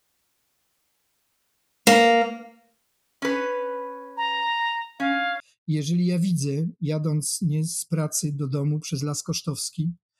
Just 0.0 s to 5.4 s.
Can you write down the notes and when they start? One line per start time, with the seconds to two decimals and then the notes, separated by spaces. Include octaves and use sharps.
1.87 A#3
3.22 C#4 B4
4.17 A#5
5.00 C#4 F5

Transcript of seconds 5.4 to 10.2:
Jeżeli ja widzę, jadąc nie z pracy do domu przez Las Kosztowski